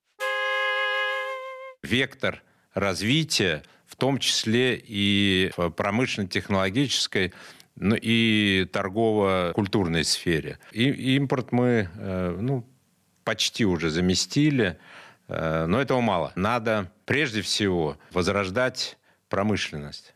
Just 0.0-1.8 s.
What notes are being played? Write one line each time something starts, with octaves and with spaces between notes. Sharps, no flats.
G#4 C5